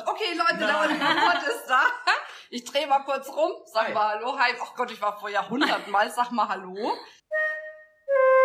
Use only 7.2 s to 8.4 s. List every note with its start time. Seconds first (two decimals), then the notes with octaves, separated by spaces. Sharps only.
7.32 D#5
8.08 C#5
8.15 C5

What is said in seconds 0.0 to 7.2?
Okay, Leute, der Oliver Pott ist da. Ich drehe mal kurz rum, sag Hi. mal Hallo. Hi. Ach Gott, ich war vor Jahrhunderten mal. Sag mal Hallo.